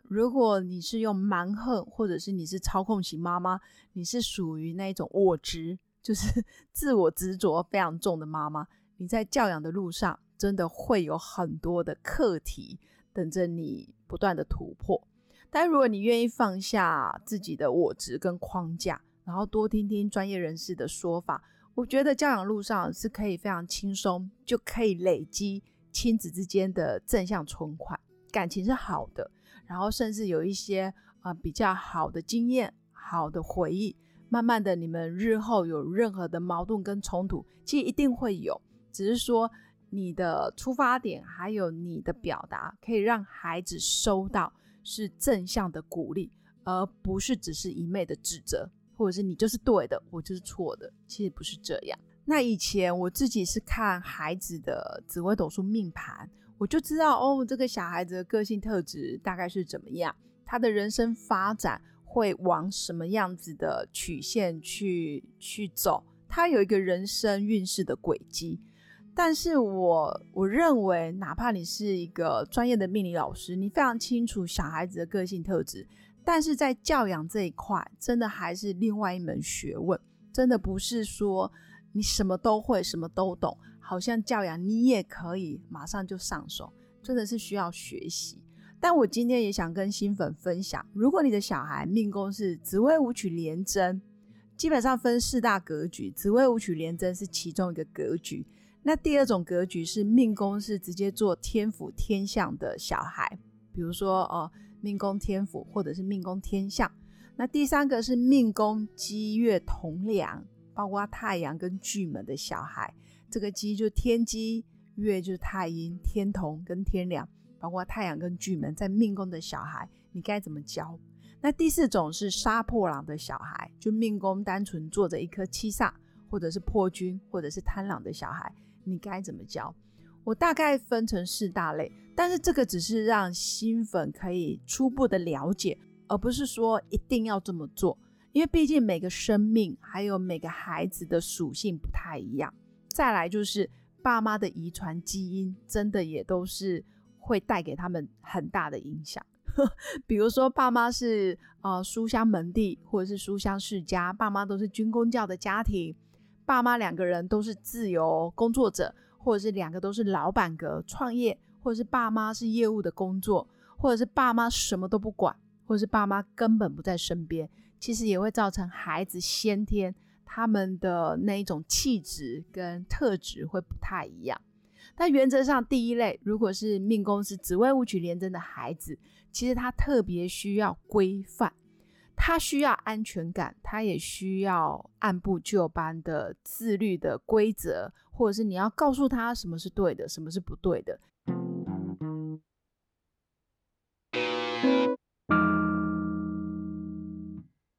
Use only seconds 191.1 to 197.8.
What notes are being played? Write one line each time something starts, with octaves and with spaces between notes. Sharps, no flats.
C3 F3 A3 B3
F#2 E3
D#3
A#2 D#4 F#4 B4
C4 D#4 B4 C#5 B5
E2 F3 G#3 D#4 D6 F6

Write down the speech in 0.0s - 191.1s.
如果你是用蛮横，或者是你是操控型妈妈，你是属于那种我执，就是 自我执着非常重的妈妈。你在教养的路上，真的会有很多的课题等着你不断的突破。但如果你愿意放下自己的我执跟框架，然后多听听专业人士的说法，我觉得教养路上是可以非常轻松，就可以累积亲子之间的正向存款，感情是好的，然后甚至有一些啊比较好的经验、好的回忆。慢慢的，你们日后有任何的矛盾跟冲突，其实一定会有。只是说你的出发点还有你的表达，可以让孩子收到是正向的鼓励，而不是只是一昧的指责，或者是你就是对的，我就是错的。其实不是这样。那以前我自己是看孩子的紫微斗数命盘，我就知道哦，这个小孩子的个性特质大概是怎么样，他的人生发展会往什么样子的曲线去去走，他有一个人生运势的轨迹。但是我我认为，哪怕你是一个专业的命理老师，你非常清楚小孩子的个性特质，但是在教养这一块，真的还是另外一门学问。真的不是说你什么都会，什么都懂，好像教养你也可以马上就上手，真的是需要学习。但我今天也想跟新粉分享，如果你的小孩命宫是紫微舞曲连贞，基本上分四大格局，紫微舞曲连贞是其中一个格局。那第二种格局是命宫是直接做天府天相的小孩，比如说哦命宫天府或者是命宫天相。那第三个是命宫基月同梁，包括太阳跟巨门的小孩，这个基就天机，月就是太阴，天同跟天梁，包括太阳跟巨门在命宫的小孩，你该怎么教？那第四种是杀破狼的小孩，就命宫单纯坐着一颗七煞，或者是破军，或者是贪狼的小孩。你该怎么教？我大概分成四大类，但是这个只是让新粉可以初步的了解，而不是说一定要这么做。因为毕竟每个生命还有每个孩子的属性不太一样。再来就是爸妈的遗传基因，真的也都是会带给他们很大的影响。比如说爸妈是呃书香门第，或者是书香世家，爸妈都是军工教的家庭。爸妈两个人都是自由工作者，或者是两个都是老板格创业，或者是爸妈是业务的工作，或者是爸妈什么都不管，或者是爸妈根本不在身边，其实也会造成孩子先天他们的那一种气质跟特质会不太一样。但原则上，第一类如果是命宫是紫微舞曲连贞的孩子，其实他特别需要规范。他需要安全感，他也需要按部就班的自律的规则，或者是你要告诉他什么是对的，什么是不对的。